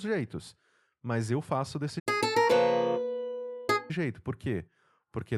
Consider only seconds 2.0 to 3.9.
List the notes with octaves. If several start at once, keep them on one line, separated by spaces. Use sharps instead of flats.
G#4
A4
A#4
C#3 F3 A#3 B4
G#4